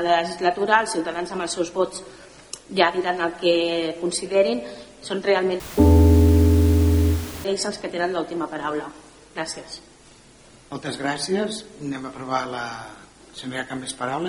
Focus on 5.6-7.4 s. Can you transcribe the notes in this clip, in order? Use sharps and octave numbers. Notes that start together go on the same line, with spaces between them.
E2 B3 D4 D#4 G#4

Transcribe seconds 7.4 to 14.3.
ells els que tenen l'última paraula. Gràcies. Moltes gràcies. Anem a aprovar la... Si no hi ha cap més paraula,